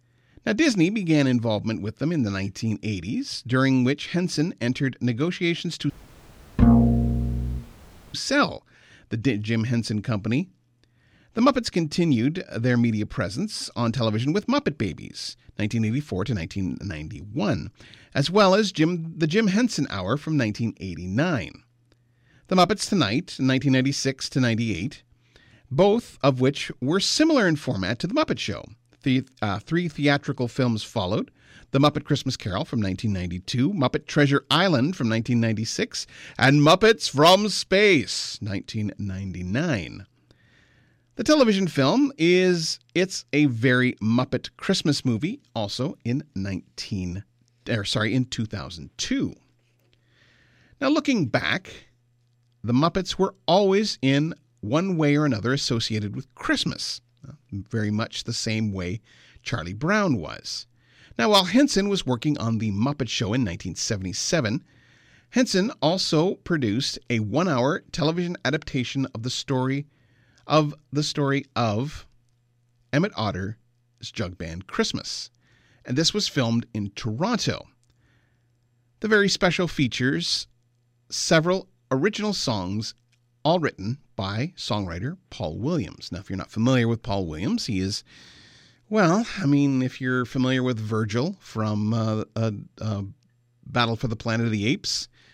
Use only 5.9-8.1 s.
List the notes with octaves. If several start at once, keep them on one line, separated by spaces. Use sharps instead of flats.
B1 A#3